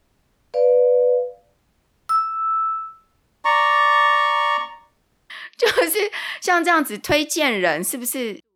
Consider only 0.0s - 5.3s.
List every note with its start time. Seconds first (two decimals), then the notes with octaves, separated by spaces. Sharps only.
0.54 B4 D5 F5
2.09 E6
3.45 D5 A#5 C#6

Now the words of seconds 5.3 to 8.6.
就是像这样子推荐人，是不是